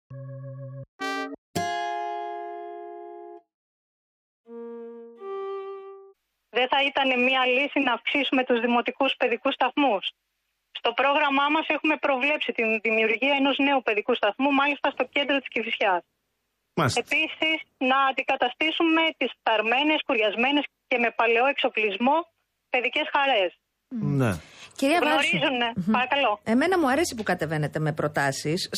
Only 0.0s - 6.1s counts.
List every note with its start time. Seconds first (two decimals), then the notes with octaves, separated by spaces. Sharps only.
0.10 C3 C#5
1.00 C#4 G4 A4 D#5
1.55 F4 G#4
4.47 A#3
5.19 G4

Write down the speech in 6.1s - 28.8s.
Δεν θα ήταν μια λύση να αυξήσουμε τους δημοτικούς παιδικούς σταθμούς. Στο πρόγραμμά μας έχουμε προβλέψει την δημιουργία ενός νέου παιδικού σταθμού, μάλιστα στο κέντρο της Κηφισιάς. Μάλιστα. Επίσης, να αντικαταστήσουμε τις φθαρμένες, κουριασμένες και με παλαιό εξοπλισμό παιδικές χαρές. Ναι. Κυρία Βάρσου. Γνωρίζουν, ναι. παρακαλώ. Εμένα μου αρέσει που κατεβαίνετε με προτάσεις.